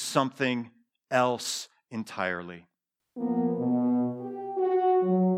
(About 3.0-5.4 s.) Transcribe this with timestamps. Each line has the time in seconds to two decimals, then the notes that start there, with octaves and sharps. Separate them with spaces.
3.17 F3 A#3 B3
3.58 B2
4.20 G4
4.57 F#4
5.02 F#3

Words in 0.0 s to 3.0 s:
something else entirely.